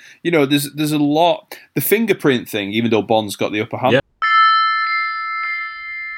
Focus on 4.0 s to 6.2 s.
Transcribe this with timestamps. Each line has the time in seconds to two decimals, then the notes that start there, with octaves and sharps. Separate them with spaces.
4.22 E6 A6 C7
4.82 E6 A6 C7
5.43 E6 A6 C7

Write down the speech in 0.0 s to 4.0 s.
You know, there's there's a lot. The fingerprint thing, even though Bond's got the upper hand Yeah.